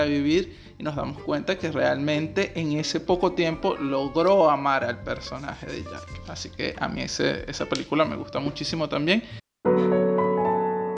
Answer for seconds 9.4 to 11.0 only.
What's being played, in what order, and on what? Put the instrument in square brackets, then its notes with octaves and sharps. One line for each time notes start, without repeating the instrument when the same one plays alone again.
[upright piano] D3 F#3 B3 B4
C#5
B5
G#5
A5